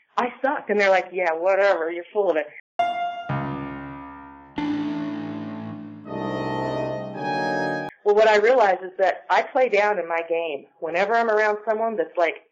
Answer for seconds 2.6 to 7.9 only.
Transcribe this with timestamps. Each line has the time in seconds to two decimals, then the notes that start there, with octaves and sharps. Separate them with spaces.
2.79 F5
3.29 C#2
4.58 E3 A3 C#4 D4
6.06 C2 G#2 C3 A3 D4 D#5
7.15 D3 F#3 A#3 D#4 G5 G#5